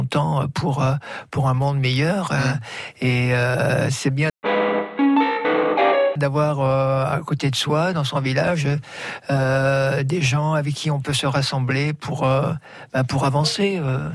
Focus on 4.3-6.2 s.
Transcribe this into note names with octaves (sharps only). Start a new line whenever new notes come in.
F2 G#2 G#3 B4
C#4
A#4 A5
B1 E2 D#3 A4 B4
G4 D5 F5 G5 G#5
C#5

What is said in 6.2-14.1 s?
d'avoir à côté de soi, dans son village, des gens avec qui on peut se rassembler pour ben, pour avancer.